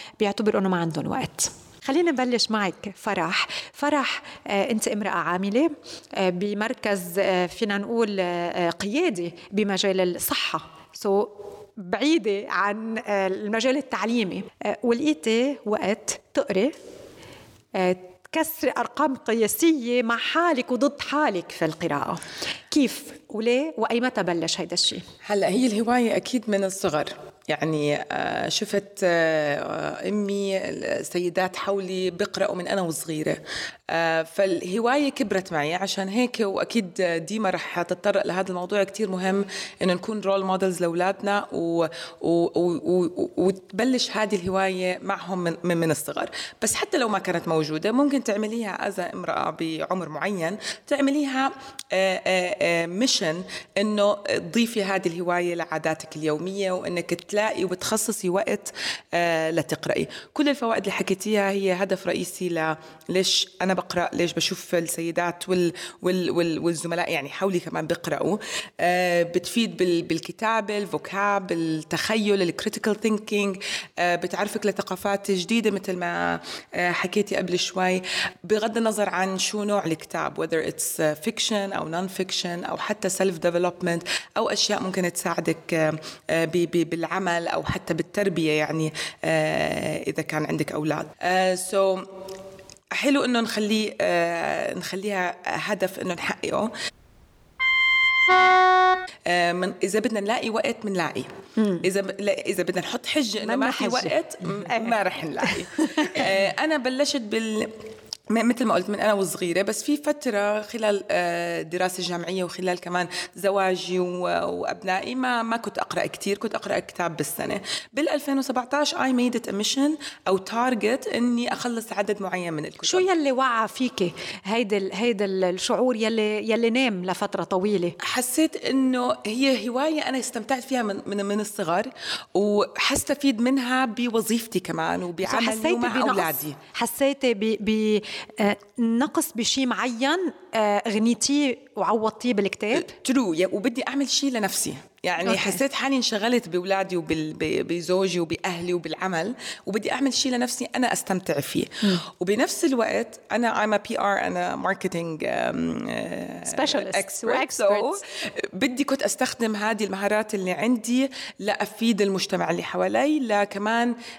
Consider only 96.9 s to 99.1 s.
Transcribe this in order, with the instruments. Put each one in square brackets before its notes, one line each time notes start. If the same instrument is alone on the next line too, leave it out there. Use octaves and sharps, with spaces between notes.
[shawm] C6
[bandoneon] F#4